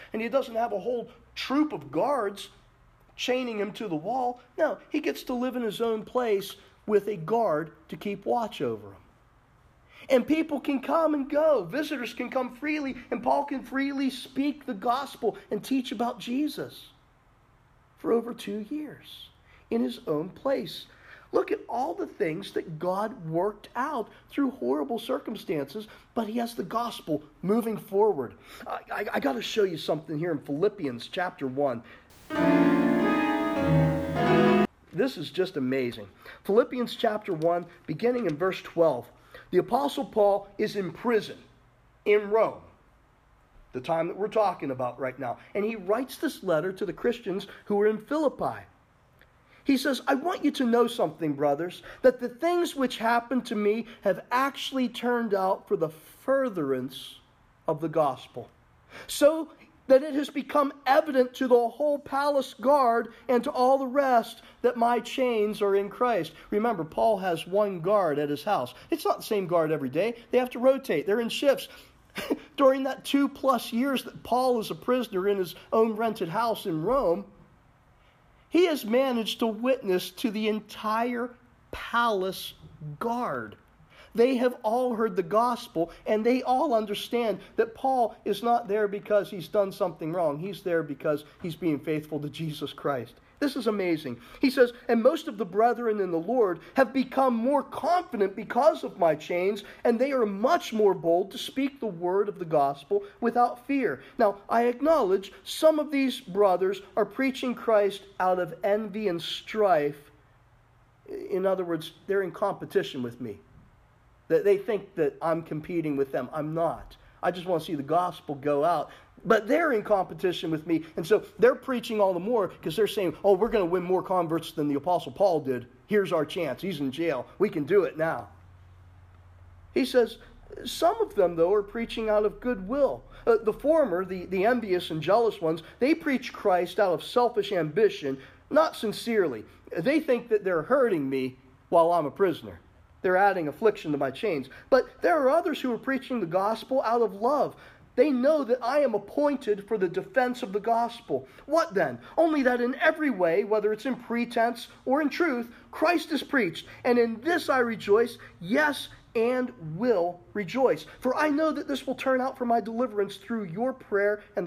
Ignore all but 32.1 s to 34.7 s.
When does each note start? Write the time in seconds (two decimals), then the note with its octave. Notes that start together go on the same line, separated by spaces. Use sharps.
32.30 D#4
32.35 D3 F3 A#3 C#4 D4 E4 F4
32.96 A3 C4 D#4 G#4
33.55 E2 C3 D#3 C#4
34.15 D#3 G#3 B3 E4 F4 G#4
34.26 F#4
34.37 F4
34.47 F#4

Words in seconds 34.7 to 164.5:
This is just amazing. Philippians chapter 1, beginning in verse 12. The Apostle Paul is in prison in Rome, the time that we're talking about right now. And he writes this letter to the Christians who are in Philippi. He says, I want you to know something, brothers, that the things which happened to me have actually turned out for the furtherance of the gospel. So that it has become evident to the whole palace guard and to all the rest that my chains are in Christ. Remember, Paul has one guard at his house. It's not the same guard every day, they have to rotate, they're in shifts. During that two plus years that Paul is a prisoner in his own rented house in Rome, he has managed to witness to the entire palace guard. They have all heard the gospel and they all understand that Paul is not there because he's done something wrong. He's there because he's being faithful to Jesus Christ. This is amazing. He says, And most of the brethren in the Lord have become more confident because of my chains, and they are much more bold to speak the word of the gospel without fear. Now, I acknowledge some of these brothers are preaching Christ out of envy and strife. In other words, they're in competition with me. That they think that I'm competing with them. I'm not. I just want to see the gospel go out. But they're in competition with me. And so they're preaching all the more because they're saying, oh, we're going to win more converts than the Apostle Paul did. Here's our chance. He's in jail. We can do it now. He says, some of them, though, are preaching out of goodwill. Uh, the former, the, the envious and jealous ones, they preach Christ out of selfish ambition, not sincerely. They think that they're hurting me while I'm a prisoner. They're adding affliction to my chains. But there are others who are preaching the gospel out of love. They know that I am appointed for the defense of the gospel. What then? Only that in every way, whether it's in pretense or in truth, Christ is preached. And in this I rejoice, yes, and will rejoice. For I know that this will turn out for my deliverance through your prayer and